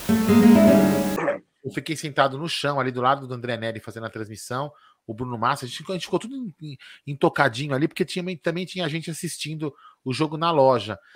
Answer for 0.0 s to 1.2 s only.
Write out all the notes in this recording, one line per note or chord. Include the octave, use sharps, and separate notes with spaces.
A3
G#3 A#3
G#3 A#3
D4 E4
D3 G3 C#4 D#4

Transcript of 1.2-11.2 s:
Eu fiquei sentado no chão, ali do lado do André Neri, fazendo a transmissão. O Bruno Massa, a gente, a gente ficou tudo entocadinho ali, porque tinha, também tinha gente assistindo o jogo na loja.